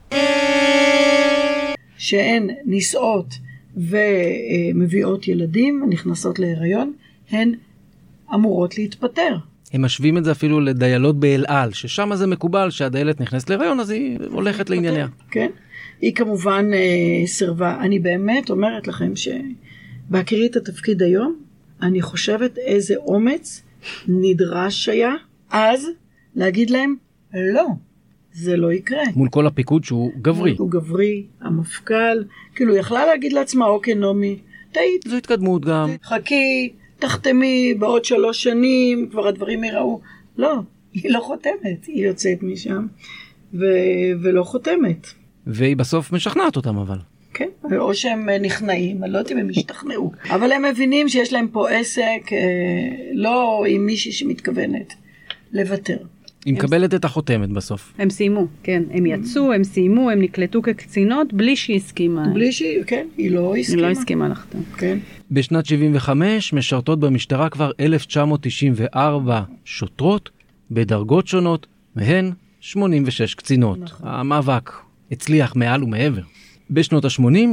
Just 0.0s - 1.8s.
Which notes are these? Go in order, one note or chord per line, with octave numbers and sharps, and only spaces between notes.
C#4 D4